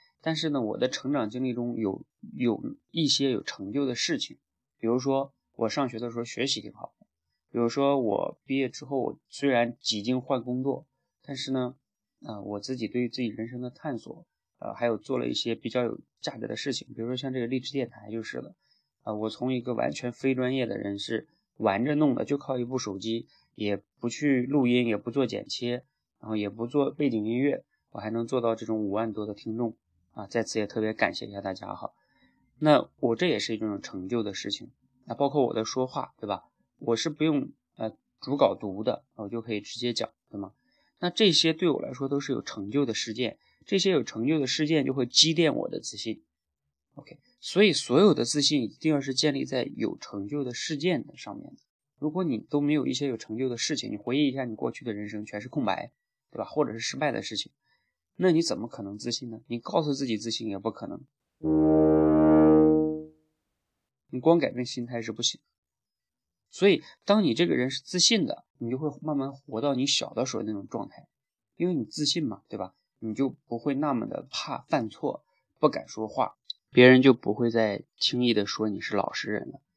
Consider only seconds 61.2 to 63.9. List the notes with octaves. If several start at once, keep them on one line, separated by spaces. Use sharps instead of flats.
D#2 D#3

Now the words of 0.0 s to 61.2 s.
但是呢，我的成长经历中有有一些有成就的事情，比如说我上学的时候学习挺好的，比如说我毕业之后虽然几经换工作，但是呢，啊，我自己对于自己人生的探索。呃，还有做了一些比较有价值的事情，比如说像这个励志电台就是了。啊，我从一个完全非专业的人是玩着弄的，就靠一部手机，也不去录音，也不做剪切，然后也不做背景音乐，我还能做到这种五万多的听众啊，在此也特别感谢一下大家哈。那我这也是一种成就的事情，那包括我的说话，对吧？我是不用呃主稿读的，我就可以直接讲，对吗？那这些对我来说都是有成就的事件，这些有成就的事件就会积淀我的自信。OK，所以所有的自信一定要是建立在有成就的事件的上面的。如果你都没有一些有成就的事情，你回忆一下你过去的人生全是空白，对吧？或者是失败的事情，那你怎么可能自信呢？你告诉自己自信也不可能，